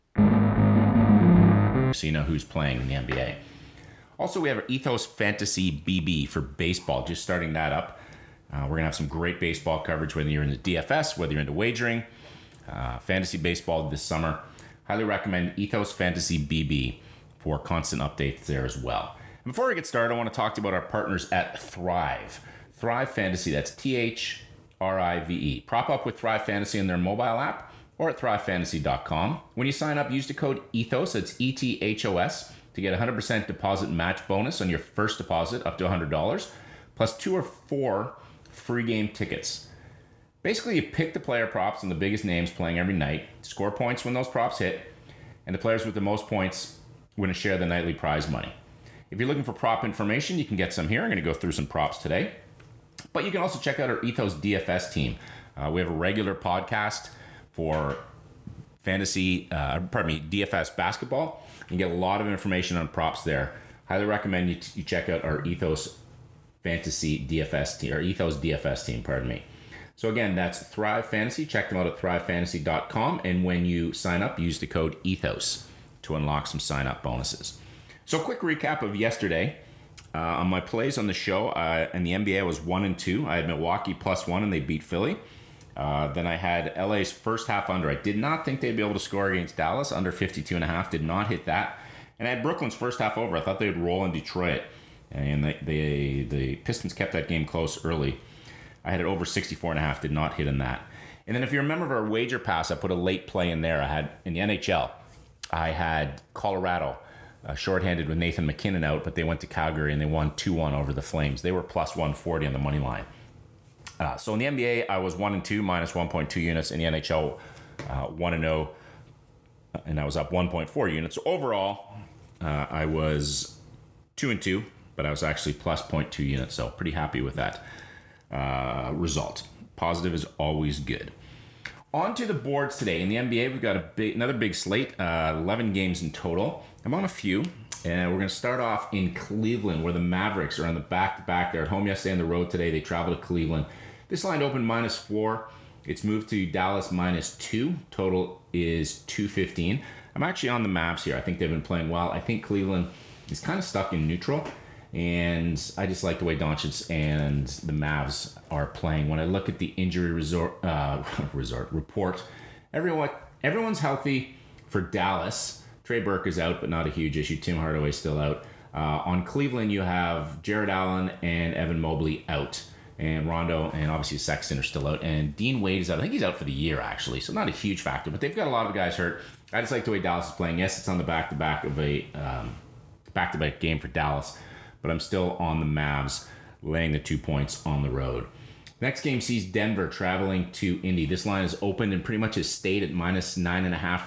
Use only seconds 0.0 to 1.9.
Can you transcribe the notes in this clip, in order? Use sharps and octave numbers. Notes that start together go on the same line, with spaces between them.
G#1 G#2 G#3
A#3
G#1 G#2
A#3
G#1 G#2 A#3
G#3
F3
G#1 G#2
C3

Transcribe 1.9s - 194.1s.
so you know who's playing in the NBA. Also, we have our Ethos Fantasy BB for baseball, just starting that up. Uh, we're going to have some great baseball coverage, whether you're in the DFS, whether you're into wagering, uh, fantasy baseball this summer. Highly recommend Ethos Fantasy BB for constant updates there as well. And before we get started, I want to talk to you about our partners at Thrive. Thrive Fantasy, that's T H R I V E. Prop up with Thrive Fantasy in their mobile app or at thrivefantasy.com. When you sign up, use the code ETHOS, that's E T H O S, to get a 100% deposit match bonus on your first deposit up to $100, plus two or four free game tickets. Basically, you pick the player props and the biggest names playing every night, score points when those props hit, and the players with the most points win a share of the nightly prize money. If you're looking for prop information, you can get some here. I'm going to go through some props today. But you can also check out our Ethos DFS team. Uh, we have a regular podcast for fantasy, uh, pardon me, DFS basketball. You get a lot of information on props there. Highly recommend you, t- you check out our Ethos Fantasy DFS team, or Ethos DFS team, pardon me. So again, that's Thrive Fantasy. Check them out at thrivefantasy.com. And when you sign up, use the code ETHOS to unlock some sign up bonuses. So, quick recap of yesterday. Uh, on my plays on the show, uh, in the NBA, I was one and two. I had Milwaukee plus one, and they beat Philly. Uh, then I had LA's first half under. I did not think they'd be able to score against Dallas under 52 and a half. Did not hit that. And I had Brooklyn's first half over. I thought they would roll in Detroit and the, the, the Pistons kept that game close early. I had it over 64 and a half, did not hit in that. And then if you remember our wager pass, I put a late play in there. I had in the NHL, I had Colorado uh, shorthanded with Nathan MacKinnon out, but they went to Calgary and they won 2 1 over the Flames. They were plus 140 on the money line. Uh, so in the NBA, I was 1 and 2, minus 1.2 units. In the NHL, uh, 1 and 0, and I was up 1.4 units. So overall, uh, I was 2 and 2, but I was actually plus 0.2 units, so pretty happy with that uh, result. Positive is always good. On to the boards today. In the NBA, we've got a big, another big slate, uh, 11 games in total. I'm on a few, and we're going to start off in Cleveland, where the Mavericks are on the back to back. They're at home yesterday on the road today. They travel to Cleveland. This line opened minus four. It's moved to Dallas minus two. Total is 215. I'm actually on the Mavs here. I think they've been playing well. I think Cleveland is kind of stuck in neutral. And I just like the way Doncic and the Mavs are playing. When I look at the injury resort, uh, resort report, everyone everyone's healthy for Dallas. Trey Burke is out, but not a huge issue. Tim Hardaway still out. Uh, on Cleveland, you have Jarrett Allen and Evan Mobley out, and Rondo and obviously Sexton are still out, and Dean Wade is out. I think he's out for the year actually, so not a huge factor. But they've got a lot of guys hurt. I just like the way Dallas is playing. Yes, it's on the back to back of a back to back game for Dallas but I'm still on the Mavs, laying the two points on the road. Next game sees Denver traveling to Indy. This line is open and pretty much has stayed at minus nine and a half